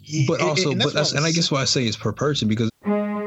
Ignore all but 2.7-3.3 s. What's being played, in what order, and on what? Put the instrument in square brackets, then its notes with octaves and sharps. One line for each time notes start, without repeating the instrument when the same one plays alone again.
[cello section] G#3